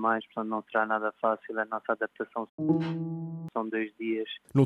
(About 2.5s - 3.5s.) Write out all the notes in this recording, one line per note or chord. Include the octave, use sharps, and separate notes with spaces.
D#3
E3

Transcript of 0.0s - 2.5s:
mais, portanto não será nada fácil. A nossa adaptação